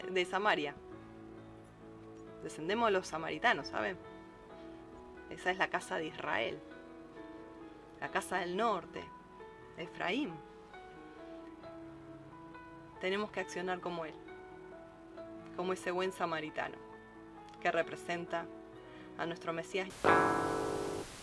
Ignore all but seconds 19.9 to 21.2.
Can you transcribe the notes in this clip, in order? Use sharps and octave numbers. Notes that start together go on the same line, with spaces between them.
G1 G#2 C3 E3